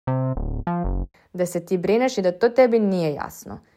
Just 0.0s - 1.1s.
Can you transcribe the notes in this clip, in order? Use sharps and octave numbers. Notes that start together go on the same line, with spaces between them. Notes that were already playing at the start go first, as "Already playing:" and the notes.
C3
D1
F3
F#1